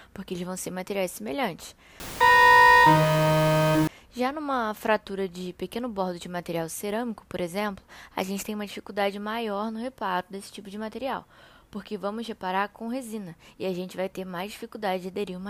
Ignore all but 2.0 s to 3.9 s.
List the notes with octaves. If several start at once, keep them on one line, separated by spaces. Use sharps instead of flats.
B4 A#5
D#3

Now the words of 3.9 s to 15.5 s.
Já numa fratura de pequeno bordo de material cerâmico, por exemplo, a gente tem uma dificuldade maior no reparo desse tipo de material, porque vamos reparar com resina e a gente vai ter mais dificuldade de aderir uma